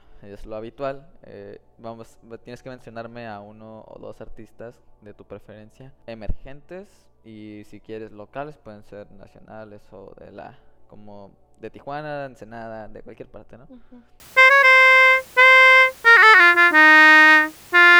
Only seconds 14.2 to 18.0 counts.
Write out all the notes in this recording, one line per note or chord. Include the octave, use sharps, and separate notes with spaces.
C5
C#5
C5
C5
A#4
F#4
A4
F#4
F4
F4
D#4
F4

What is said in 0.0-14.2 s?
es lo habitual. Eh, vamos, tienes que mencionarme a uno o dos artistas de tu preferencia, emergentes y si quieres locales pueden ser nacionales o de la como de Tijuana, Ensenada, de cualquier parte, ¿no?